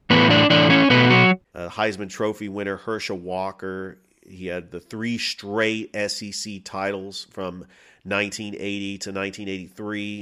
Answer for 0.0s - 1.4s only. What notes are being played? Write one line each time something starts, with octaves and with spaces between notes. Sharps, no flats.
A2 E3 A3 B3 B4
D4 D5
A2 E3 A3 D4 D5
C#4 C#5
B2 A3 B3 B4
F#3 F#4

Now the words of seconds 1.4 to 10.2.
Uh, Heisman Trophy winner Herschel Walker, he had the three straight SEC titles from 1980 to 1983.